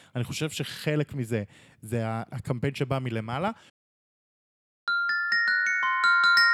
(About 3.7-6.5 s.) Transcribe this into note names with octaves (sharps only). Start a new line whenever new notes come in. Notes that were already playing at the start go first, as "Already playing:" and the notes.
F6
A6
A#6
F#6
C#7
C6
F6
F6
A#6